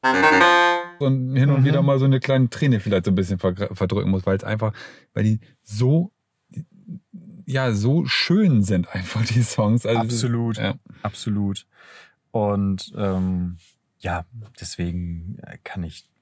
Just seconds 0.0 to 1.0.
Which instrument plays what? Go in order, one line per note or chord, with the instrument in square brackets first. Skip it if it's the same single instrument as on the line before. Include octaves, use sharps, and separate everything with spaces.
[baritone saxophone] C3
F#2
D#3
F#2
F3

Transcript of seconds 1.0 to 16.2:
und hin und Mhm. wieder mal so eine kleine Träne vielleicht so ein bisschen ver- verdrücken muss, weil es einfach, weil die so, ja, so schön sind einfach die Songs. Also Absolut. Ja. Absolut. Und ähm, ja, deswegen kann ich